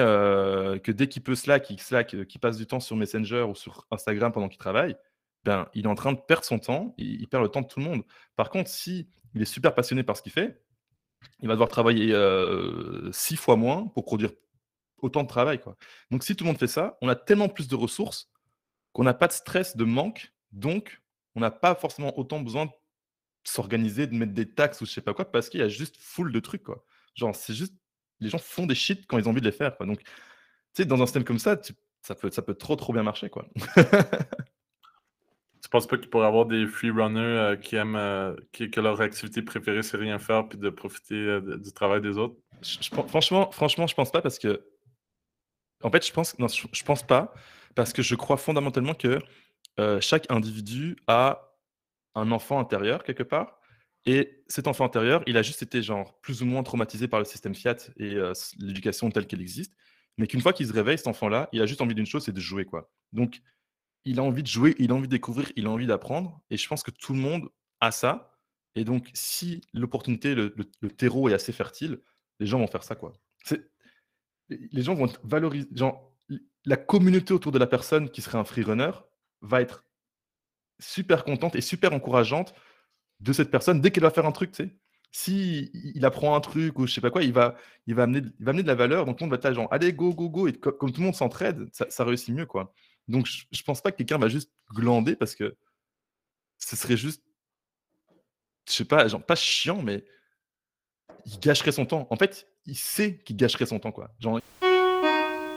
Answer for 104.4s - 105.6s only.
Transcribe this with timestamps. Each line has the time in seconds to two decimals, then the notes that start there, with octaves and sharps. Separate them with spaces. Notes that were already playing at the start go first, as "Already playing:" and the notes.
104.62 F#4
105.03 D#4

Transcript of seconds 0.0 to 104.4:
euh, que dès qu'il peut Slack, il Slack, euh, qu'il passe du temps sur Messenger ou sur Instagram pendant qu'il travaille, ben, il est en train de perdre son temps, il, perd le temps de tout le monde. Par contre, si il est super passionné par ce qu'il fait, il va devoir travailler euh, six fois moins pour produire autant de travail. Donc si tout le monde fait ça, on a tellement plus de ressources qu'on n'a pas de stress, de manque, donc on n'a pas forcément autant besoin de s'organiser, de mettre des taxes ou je sais pas quoi, parce qu'il y a juste full de trucs. Genre, c'est juste les gens font des shit quand ils ont envie de les faire. Quoi. Donc, tu sais, dans un système comme ça, ça, peut, ça peut trop, trop bien marcher. Quoi. tu penses pas qu'il pourrait y avoir des freerunners euh, qui aiment euh, que leur activité préférée, c'est rien faire puis de profiter euh, du travail des autres? franchement, franchement, je pense pas parce que. En fait, je pense, non, je, pense pas parce que je crois fondamentalement que chaque individu a un enfant intérieur quelque part et cet enfant intérieur, il a juste été genre plus ou moins traumatisé par le système Fiat et euh, l'éducation telle qu'elle existe, mais qu'une fois qu'il se réveille, cet enfant-là, il a juste envie d'une chose, c'est de jouer quoi. Donc, il a envie de jouer, il a envie de découvrir, il a envie d'apprendre, et je pense que tout le monde a ça. Et donc, si l'opportunité, le, terreau est assez fertile, les gens vont faire ça quoi. Les gens vont valoriser, genre, la communauté autour de la personne qui serait un free runner va être super contente et super encourageante de cette personne dès qu'elle va faire un truc, tu sais. Si il apprend un truc ou je sais pas quoi, il va, il va, amener, il va amener de la valeur. Donc, tout le monde va être genre, allez, go, go, go. Et comme, tout le monde s'entraide, ça, réussit mieux, quoi. Donc, je, je pense pas que quelqu'un va juste glander parce que ce serait juste, je sais pas, genre, pas chiant, mais il gâcherait son temps. En fait, il sait qu'il gâcherait son temps, quoi. Genre,